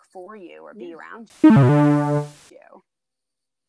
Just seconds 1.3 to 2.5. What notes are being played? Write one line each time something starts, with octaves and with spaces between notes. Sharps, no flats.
D#4
A3
C#3
B2
D3